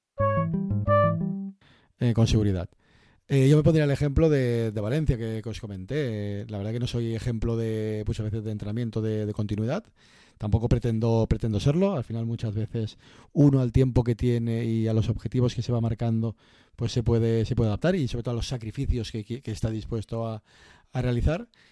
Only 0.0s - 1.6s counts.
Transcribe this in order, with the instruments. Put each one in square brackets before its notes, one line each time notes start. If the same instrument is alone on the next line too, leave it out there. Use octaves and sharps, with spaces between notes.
[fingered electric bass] G#2 [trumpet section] C#5
[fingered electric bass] E3
G3
G#2
[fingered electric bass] G#2 [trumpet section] D5
[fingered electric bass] E3
G3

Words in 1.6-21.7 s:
eh, con seguridad. Eh, yo me pondría el ejemplo de, Valencia que, os comenté. La verdad que no soy ejemplo de muchas veces de entrenamiento de, continuidad. Tampoco pretendo, pretendo serlo. Al final muchas veces uno al tiempo que tiene y a los objetivos que se va marcando, pues se puede, se puede adaptar y sobre todo a los sacrificios que está dispuesto a, a, realizar.